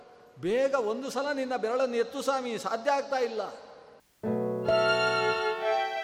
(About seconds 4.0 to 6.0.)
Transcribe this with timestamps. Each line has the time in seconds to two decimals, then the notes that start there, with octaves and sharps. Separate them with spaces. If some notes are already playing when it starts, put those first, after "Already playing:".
4.23 B2 F#3 A3
4.69 F#4 A4 E5 F6
5.61 E5 G5